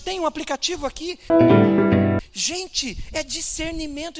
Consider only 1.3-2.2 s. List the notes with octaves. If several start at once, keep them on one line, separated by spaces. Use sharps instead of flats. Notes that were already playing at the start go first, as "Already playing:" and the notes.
Already playing: E4 B4
B2
A2 D3 G3
G3
G2 B2